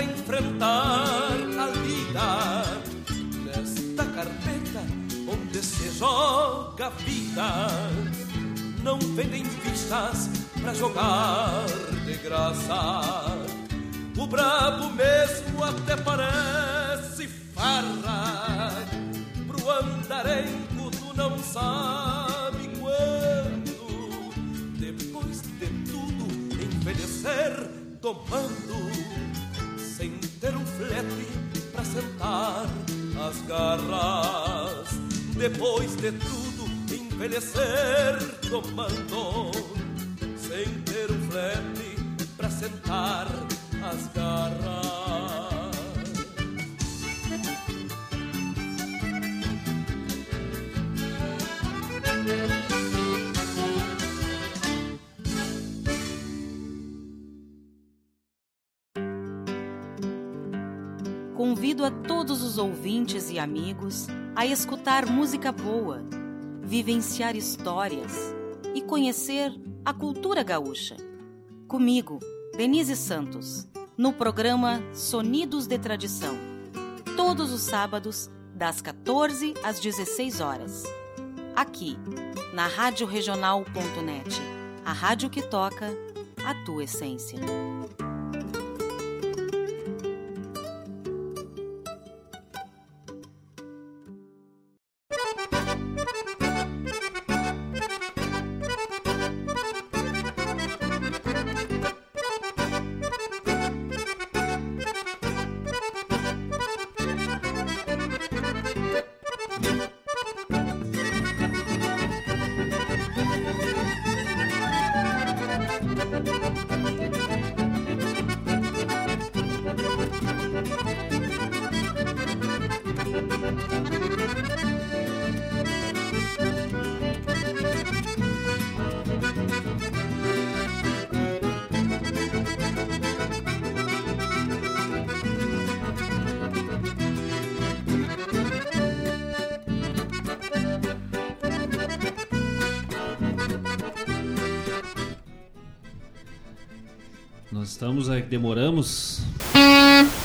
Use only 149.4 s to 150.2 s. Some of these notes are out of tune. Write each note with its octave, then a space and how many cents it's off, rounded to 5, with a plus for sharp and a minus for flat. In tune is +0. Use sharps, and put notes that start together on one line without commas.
C#4 +20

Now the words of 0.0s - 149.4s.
enfrentar a vida. Nesta carpeta onde se joga a vida, não vendem fichas pra jogar de graça. O brabo mesmo até parece farra Pro andarengo tu não sabe quando Depois de tudo envelhecer tomando Sem ter um flete pra sentar as garras Depois de tudo envelhecer tomando Sem ter um flete pra sentar as garras Convido a todos os ouvintes e amigos a escutar música boa, vivenciar histórias e conhecer a cultura gaúcha. Comigo, Denise Santos, no programa Sonidos de Tradição, todos os sábados, das 14 às 16 horas. Aqui, na Rádio Regional.net, a rádio que toca a tua essência. Demoramos